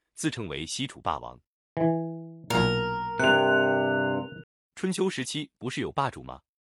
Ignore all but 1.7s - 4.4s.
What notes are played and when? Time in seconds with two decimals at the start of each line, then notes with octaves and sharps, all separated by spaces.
1.77 E3
2.50 B1 A#2 A#4
3.20 G2 C3 F#6 F7